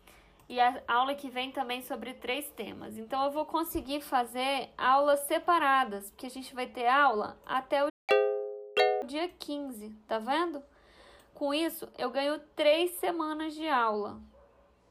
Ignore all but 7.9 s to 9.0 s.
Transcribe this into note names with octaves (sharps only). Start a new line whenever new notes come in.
G#4 C5 E5 G5
G#4 B4 D#5 F#5